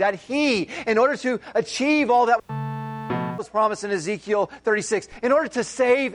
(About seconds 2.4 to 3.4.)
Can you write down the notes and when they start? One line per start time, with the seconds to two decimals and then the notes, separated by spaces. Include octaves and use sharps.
2.49 C#3 A3
3.10 B2 F3